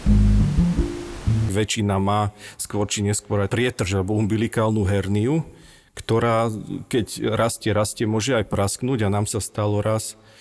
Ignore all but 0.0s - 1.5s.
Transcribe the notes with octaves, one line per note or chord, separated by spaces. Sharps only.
G#1 F#3
D3 F#3
F3
D4 F4
D#2 A2